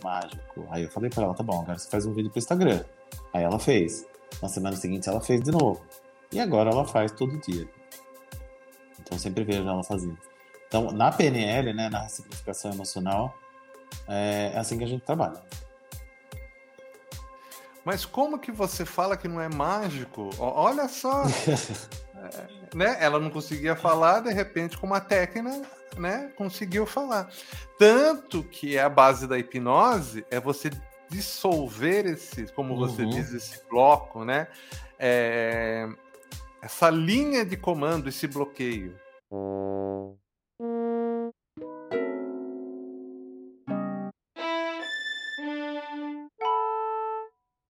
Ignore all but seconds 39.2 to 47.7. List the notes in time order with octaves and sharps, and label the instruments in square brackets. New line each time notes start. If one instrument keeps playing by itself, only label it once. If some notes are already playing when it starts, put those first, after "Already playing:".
[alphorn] G2
A#3
[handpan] D#4 B4
[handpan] A3 C#4 [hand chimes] C4 F#4 [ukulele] A4 A#4 E5
[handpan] C#3 B3 D#5 [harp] G3 C#4
[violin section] E4
A6
D4
[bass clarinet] A4 [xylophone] F#5 B5